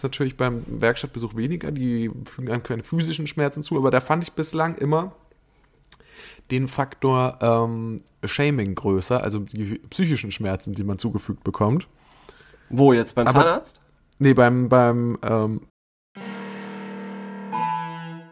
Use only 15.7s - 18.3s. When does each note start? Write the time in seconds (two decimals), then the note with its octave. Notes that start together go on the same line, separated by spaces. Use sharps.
16.17 G3 A#3
17.52 E3 A5 B5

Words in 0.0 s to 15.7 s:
natürlich beim Werkstattbesuch weniger, die fügen einem keine physischen Schmerzen zu, aber da fand ich bislang immer den Faktor ähm, Shaming größer, also die psychischen Schmerzen, die man zugefügt bekommt. Wo jetzt beim Aber- Zahnarzt? Nee, beim, beim Bei ähm,